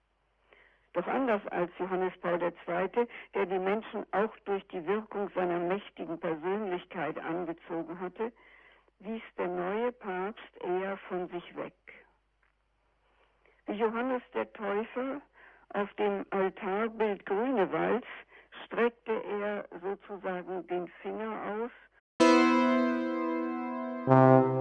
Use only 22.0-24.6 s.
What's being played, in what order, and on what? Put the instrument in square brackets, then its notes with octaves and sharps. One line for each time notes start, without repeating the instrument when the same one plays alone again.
[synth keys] B3 E4 C5
[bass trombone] C3